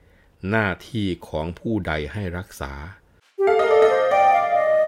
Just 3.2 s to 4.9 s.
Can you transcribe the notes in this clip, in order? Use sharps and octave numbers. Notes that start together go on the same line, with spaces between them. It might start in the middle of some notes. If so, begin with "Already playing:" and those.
G4
A4 F5
A#4 D#5
A4 D5
D#5
C5
D5 G5
F5
D#5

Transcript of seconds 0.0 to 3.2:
หน้าที่ของผู้ใดให้รักษา